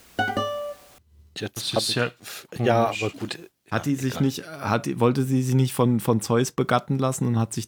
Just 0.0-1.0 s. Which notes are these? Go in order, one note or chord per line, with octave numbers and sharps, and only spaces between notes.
F#5
G4
D5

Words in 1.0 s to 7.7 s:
Das ist hab ich, ja ja, aber gut. Hat die sich egal. nicht, hat, die- wollte sie sich nicht von, von Zeus begatten lassen und hat sich